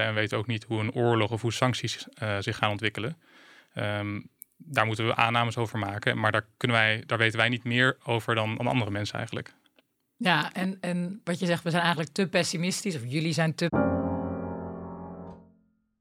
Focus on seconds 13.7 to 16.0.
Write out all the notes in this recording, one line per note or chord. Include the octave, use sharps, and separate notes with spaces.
F1 F#2 C4 C#4 D5 F6